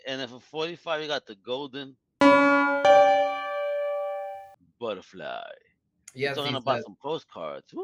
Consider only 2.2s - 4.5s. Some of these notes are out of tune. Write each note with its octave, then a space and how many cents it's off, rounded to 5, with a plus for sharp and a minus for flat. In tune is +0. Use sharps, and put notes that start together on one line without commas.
C#4 +30 B5 +0
D5 -25 G5 +0